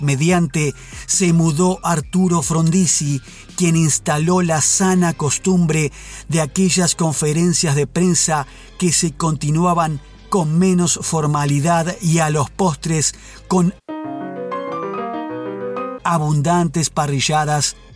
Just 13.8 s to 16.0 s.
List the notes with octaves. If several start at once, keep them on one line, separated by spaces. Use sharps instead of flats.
D#4
C#3
F#3
B3
C#4 C6
E3 D6
G3
A#3 D#6
D#4
B2
G3
B3
C4 D#6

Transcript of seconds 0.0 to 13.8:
mediante, se mudó Arturo Frondizi, quien instaló la sana costumbre de aquellas conferencias de prensa que se continuaban con menos formalidad y a los postres con